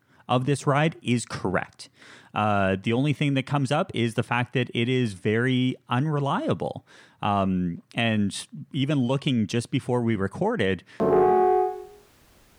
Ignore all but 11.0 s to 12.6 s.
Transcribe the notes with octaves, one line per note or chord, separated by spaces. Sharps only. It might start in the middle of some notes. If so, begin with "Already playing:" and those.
Already playing: F#2 D3 F3 A3
F#4 G#4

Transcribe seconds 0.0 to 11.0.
of this ride is correct uh, the only thing that comes up is the fact that it is very unreliable. Um, and even looking just before we recorded,